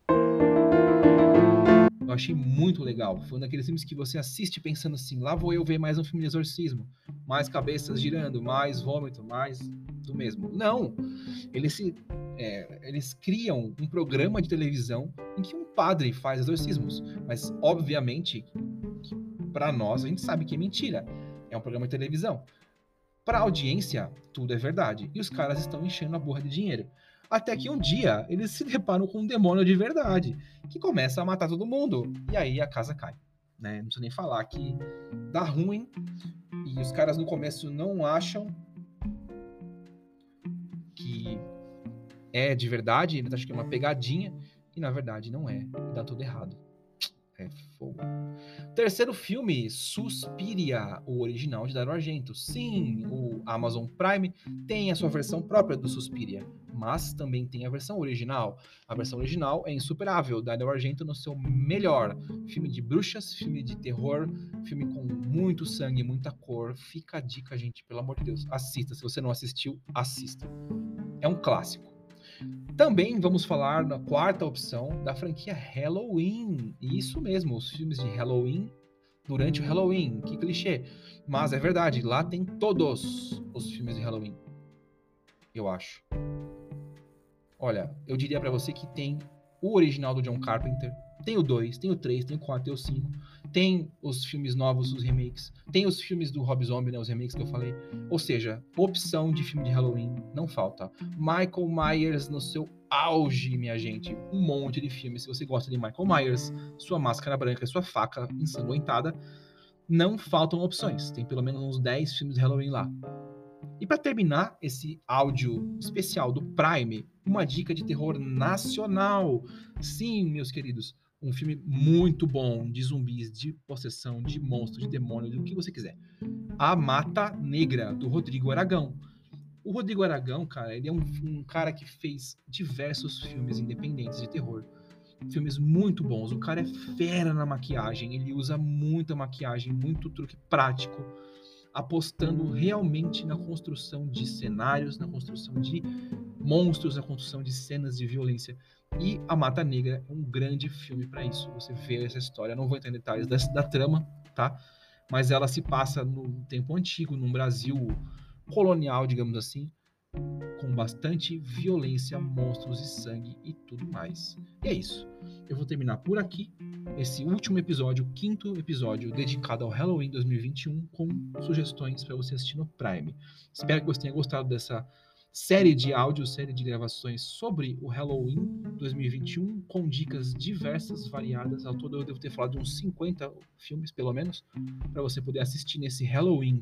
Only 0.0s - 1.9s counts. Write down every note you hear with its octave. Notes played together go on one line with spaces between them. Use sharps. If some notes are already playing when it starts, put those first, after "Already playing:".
E3 A#3 C5
E3 A#3 D4
E4
E3 A#3 F4
E4
E3 A#3 D4
E4
A2 F3 A3
A2 F3 A3 F4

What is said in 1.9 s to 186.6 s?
Eu achei muito legal. Foi um daqueles filmes que você assiste pensando assim: lá vou eu ver mais um filme de exorcismo. Mais cabeças girando, mais vômito, mais do mesmo. Não! Eles, se, é, eles criam um programa de televisão em que um padre faz exorcismos. Mas, obviamente, para nós, a gente sabe que é mentira. É um programa de televisão. Para audiência, tudo é verdade. E os caras estão enchendo a borra de dinheiro. Até que um dia eles se deparam com um demônio de verdade, que começa a matar todo mundo. E aí a casa cai. Né? Não precisa nem falar que dá ruim. E os caras no começo não acham que é de verdade, eles acham que é uma pegadinha. E na verdade não é. E dá tudo errado. É fogo. Terceiro filme, Suspiria, o original de Dario Argento. Sim, o Amazon Prime tem a sua versão própria do Suspiria, mas também tem a versão original. A versão original é insuperável, Dario Argento no seu melhor. Filme de bruxas, filme de terror, filme com muito sangue, muita cor. Fica a dica, gente, pelo amor de Deus. Assista, se você não assistiu, assista. É um clássico. Também vamos falar na quarta opção da franquia Halloween. Isso mesmo, os filmes de Halloween durante o Halloween. Que clichê. Mas é verdade, lá tem todos os filmes de Halloween. Eu acho. Olha, eu diria para você que tem o original do John Carpenter, Tem o 2, tem o 3, tem o 4, tem o 5. Tem os filmes novos, os remakes. Tem os filmes do Rob Zombie, né, os remakes que eu falei. Ou seja, opção de filme de Halloween não falta. Michael Myers no seu auge, minha gente. Um monte de filmes. Se você gosta de Michael Myers, sua máscara branca, sua faca ensanguentada, não faltam opções. Tem pelo menos uns 10 filmes de Halloween lá. E para terminar esse áudio especial do Prime, uma dica de terror nacional. Sim, meus queridos, um filme muito bom de zumbis, de possessão, de monstros, de demônios, do que você quiser. A Mata Negra, do Rodrigo Aragão. O Rodrigo Aragão, cara, ele é um, um cara que fez diversos filmes independentes de terror. Filmes muito bons. O cara é fera na maquiagem, ele usa muita maquiagem, muito truque prático apostando realmente na construção de cenários, na construção de monstros, na construção de cenas de violência. E A Mata Negra é um grande filme para isso. Você vê essa história, não vou entrar em detalhes da, da trama, tá? Mas ela se passa no tempo antigo, num Brasil colonial, digamos assim, com bastante violência, monstros e sangue e tudo mais. E é isso. Eu vou terminar por aqui esse último episódio, o quinto episódio dedicado ao Halloween 2021, com sugestões para você assistir no Prime. Espero que você tenha gostado dessa série de áudios, série de gravações sobre o Halloween 2021, com dicas diversas, variadas. Ao todo eu devo ter falado de uns 50 filmes, pelo menos, para você poder assistir nesse Halloween.